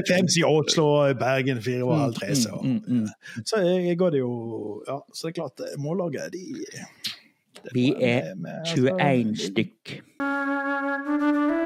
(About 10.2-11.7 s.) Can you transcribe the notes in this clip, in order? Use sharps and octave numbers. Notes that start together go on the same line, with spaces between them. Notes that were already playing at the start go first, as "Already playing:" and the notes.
Already playing: C#4
D4
D4
D4
E4